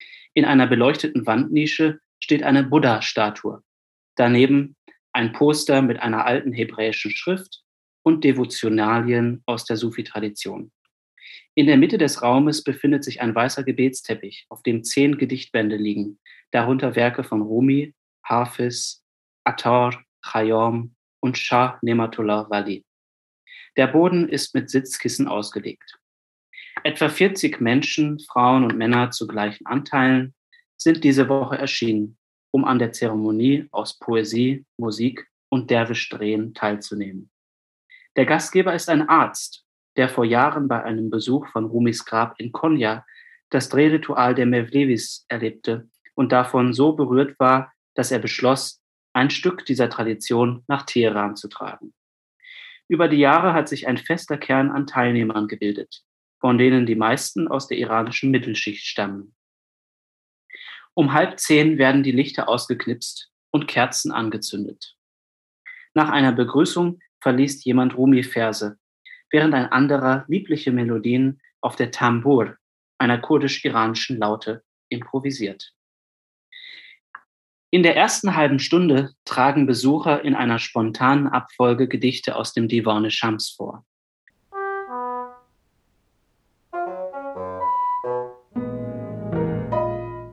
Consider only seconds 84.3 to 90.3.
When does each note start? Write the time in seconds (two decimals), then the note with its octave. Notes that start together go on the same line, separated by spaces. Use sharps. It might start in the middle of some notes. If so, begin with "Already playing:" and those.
84.54 G4
84.89 B3
86.73 F4
86.86 F#3
87.13 C#4
87.35 F#2
87.61 B5
88.04 B2
88.56 A1 A#2 G#3 B3
89.32 E2 A#4
89.72 F4 D#5 B5